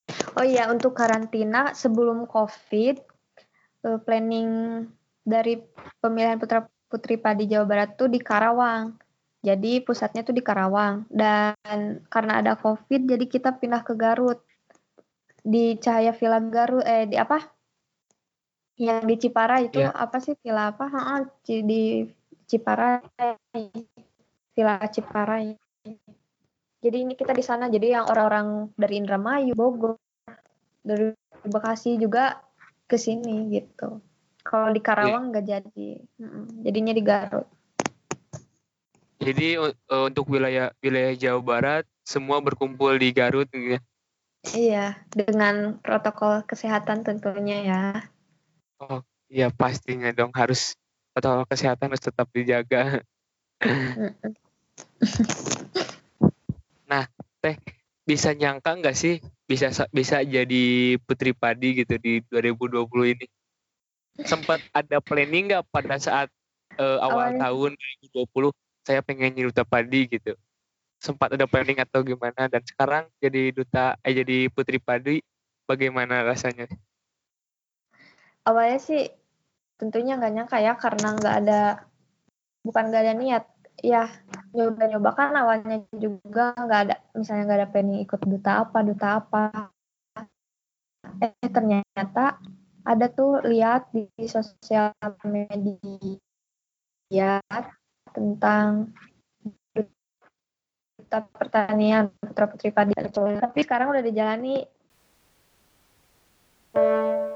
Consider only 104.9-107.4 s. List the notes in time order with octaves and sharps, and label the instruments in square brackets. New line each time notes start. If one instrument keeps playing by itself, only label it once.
[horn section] A3 [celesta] D5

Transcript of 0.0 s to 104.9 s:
Oh iya, untuk karantina sebelum COVID, eh, planning dari pemilihan putra putri padi Jawa Barat tuh di Karawang. Jadi pusatnya tuh di Karawang. Dan karena ada COVID, jadi kita pindah ke Garut. Di Cahaya Villa Garut, eh di apa? Yang di Cipara itu Iya. apa sih villa apa? Heeh, Ci- di Cipara villa Cipara. Jadi ini kita di sana jadi yang orang-orang dari Indramayu, Bogor, dari Bekasi juga ke sini gitu. Kalau di Karawang nggak jadi. Jadinya di Garut. Jadi u- eh, untuk wilayah wilayah Jawa Barat semua berkumpul di Garut gitu ya. Iya, dengan protokol kesehatan tentunya ya. Oh, iya pastinya dong harus protokol kesehatan harus tetap dijaga. Mm-mm. Teh bisa nyangka nggak sih bisa sa- bisa jadi putri padi gitu di 2020 ini? Sempat ada planning nggak pada saat eh, awal tahun 2020 saya pengen jadi duta padi gitu? Sempat ada planning atau gimana? Dan sekarang jadi duta eh jadi putri padi bagaimana rasanya? Awalnya sih tentunya nggak nyangka ya karena nggak ada bukan nggak ada niat ya nyoba-nyoba. Kan awalnya juga nggak ada misalnya nggak ada planning ikut duta apa duta apa. Eh ternyata ada tuh lihat di sosial media tentang duta pertanian putra putri padi tapi sekarang udah dijalani.